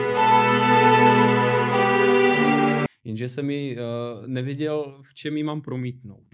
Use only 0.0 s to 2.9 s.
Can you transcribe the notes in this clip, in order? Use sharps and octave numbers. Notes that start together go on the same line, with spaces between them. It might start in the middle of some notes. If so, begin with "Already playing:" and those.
Already playing: B2 G#3 B3
A4
G4
D3 F#3 A#3